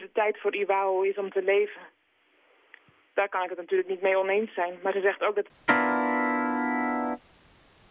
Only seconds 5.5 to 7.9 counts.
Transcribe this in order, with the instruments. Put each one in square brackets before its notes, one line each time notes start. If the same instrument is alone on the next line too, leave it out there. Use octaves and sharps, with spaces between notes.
[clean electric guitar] B3 D4 E4 F4 A#4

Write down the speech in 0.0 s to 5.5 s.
de tijd voor Iwao is om te leven. Daar kan ik het natuurlijk niet mee oneens zijn. Maar ze zegt ook dat